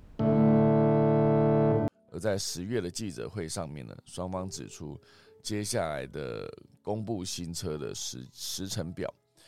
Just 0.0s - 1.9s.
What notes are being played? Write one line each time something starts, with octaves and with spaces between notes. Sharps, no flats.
A2 D3 A3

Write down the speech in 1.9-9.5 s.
而在十月的记者会上面呢，双方指出接下来的公布新车的时时程表。